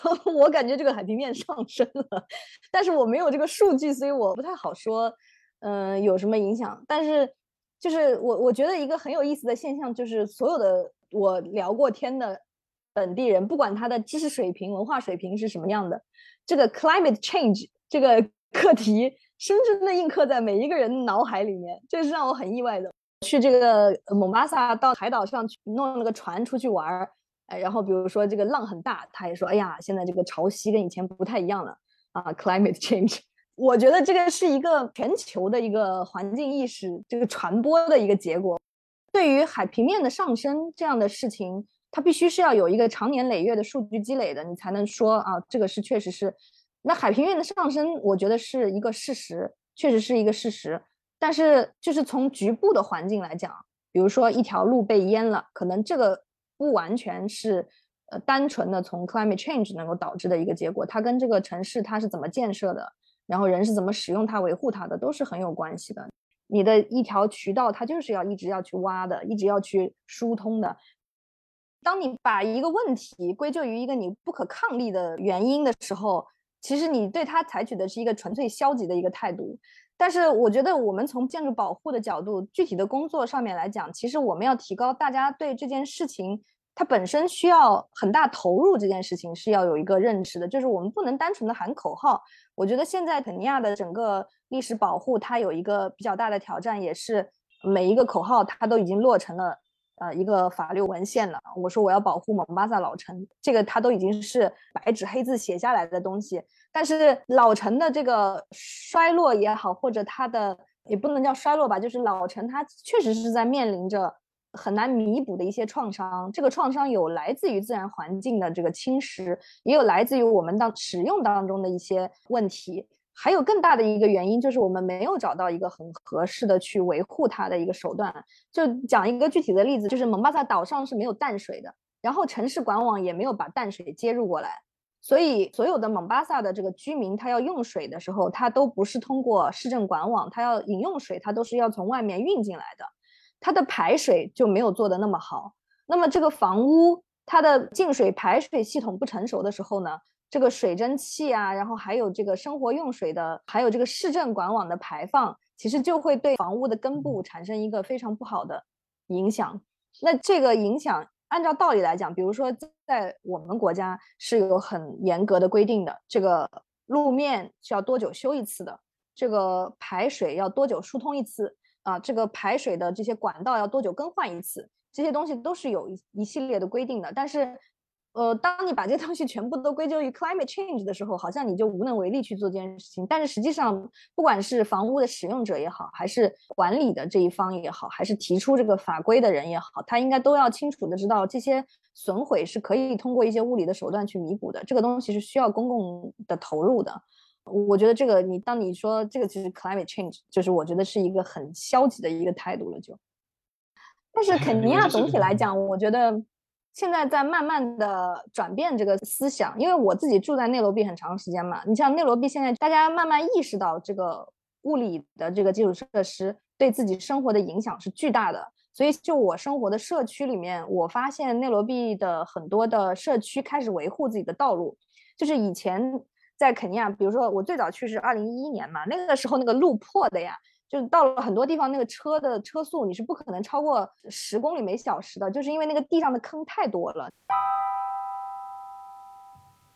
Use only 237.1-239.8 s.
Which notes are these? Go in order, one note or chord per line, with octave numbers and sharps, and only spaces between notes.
G5 B5 D#6 E6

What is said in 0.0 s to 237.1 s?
我感觉这个海平面上升了，但是我没有这个数据，所以我不太好说，嗯，有什么影响。但是就是我我觉得一个很有意思的现象，就是所有的我聊过天的本地人，不管他的知识水平、文化水平是什么样的，这个 climate change。这个课题深深的印刻在每一个人脑海里面，这是让我很意外的。去这个蒙巴萨到海岛上去弄了个船出去玩儿，哎，然后比如说这个浪很大，他也说，哎呀，现在这个潮汐跟以前不太一样了 啊，climate change。我觉得这个是一个全球的一个环境意识这个传播的一个结果。对于海平面的上升这样的事情，它必须是要有一个长年累月的数据积累的，你才能说啊，这个是确实是。那海平面的上升，我觉得是一个事实，确实是一个事实。但是，就是从局部的环境来讲，比如说一条路被淹了，可能这个不完全是 呃单纯的从 climate change 能够导致的一个结果，它跟这个城市它是怎么建设的，然后人是怎么使用它、维护它的，都是很有关系的。你的一条渠道，它就是要一直要去挖的，一直要去疏通的。当你把一个问题归咎于一个你不可抗力的原因的时候，其实你对它采取的是一个纯粹消极的一个态度，但是我觉得我们从建筑保护的角度，具体的工作上面来讲，其实我们要提高大家对这件事情它本身需要很大投入，这件事情是要有一个认识的，就是我们不能单纯的喊口号。我觉得现在肯尼亚的整个历史保护，它有一个比较大的挑战，也是每一个口号它都已经落成了。呃，一个法律文献了。我说我要保护蒙巴萨老城，这个它都已经是白纸黑字写下来的东西。但是老城的这个衰落也好，或者它的也不能叫衰落吧，就是老城它确实是在面临着很难弥补的一些创伤。这个创伤有来自于自然环境的这个侵蚀，也有来自于我们当使用当中的一些问题。还有更大的一个原因，就是我们没有找到一个很合适的去维护它的一个手段。就讲一个具体的例子，就是蒙巴萨岛上是没有淡水的，然后城市管网也没有把淡水接入过来，所以所有的蒙巴萨的这个居民，他要用水的时候，他都不是通过市政管网，他要饮用水，他都是要从外面运进来的，它的排水就没有做的那么好。那么这个房屋它的净水排水系统不成熟的时候呢？这个水蒸气啊，然后还有这个生活用水的，还有这个市政管网的排放，其实就会对房屋的根部产生一个非常不好的影响。那这个影响，按照道理来讲，比如说在我们国家是有很严格的规定的，这个路面需要多久修一次的，这个排水要多久疏通一次啊，这个排水的这些管道要多久更换一次，这些东西都是有一一系列的规定的，但是。呃，当你把这个东西全部都归咎于 climate change 的时候，好像你就无能为力去做这件事情。但是实际上，不管是房屋的使用者也好，还是管理的这一方也好，还是提出这个法规的人也好，他应该都要清楚的知道，这些损毁是可以通过一些物理的手段去弥补的。这个东西是需要公共的投入的。我觉得这个，你当你说这个其实 climate change，就是我觉得是一个很消极的一个态度了。就，但是 肯尼亚总体来讲，我觉得。现在在慢慢的转变这个思想，因为我自己住在内罗毕很长时间嘛。你像内罗毕现在，大家慢慢意识到这个物理的这个基础设施对自己生活的影响是巨大的。所以，就我生活的社区里面，我发现内罗毕的很多的社区开始维护自己的道路。就是以前在肯尼亚，比如说我最早去是二零一一年嘛，那个时候那个路破的呀。就是到了很多地方，那个车的车速你是不可能超过十公里每小时的，就是因为那个地上的坑太多了。